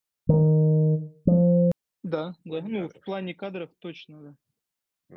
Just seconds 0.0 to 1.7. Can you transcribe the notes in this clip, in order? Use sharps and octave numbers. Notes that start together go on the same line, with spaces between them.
D#3
F3